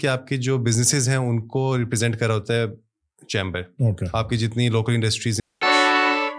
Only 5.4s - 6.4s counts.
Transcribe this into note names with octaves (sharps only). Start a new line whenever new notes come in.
D4 F#4 A4 C#5 B5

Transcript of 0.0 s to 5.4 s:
کہ آپ کے جو بزنسز ہیں ان کو ریپرزینٹ کرا ہوتا ہے چیمبر آپ کی جتنی لوکل انڈسٹریز